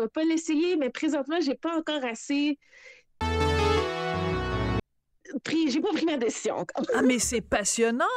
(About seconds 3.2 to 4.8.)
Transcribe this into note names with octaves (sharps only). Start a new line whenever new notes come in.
E2 A4
D3 A4
E2 G#4
E3 F#4
E3
F#2
B1
A2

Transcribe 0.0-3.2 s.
ne vais pas l'essayer, mais présentement, j'ai pas encore assez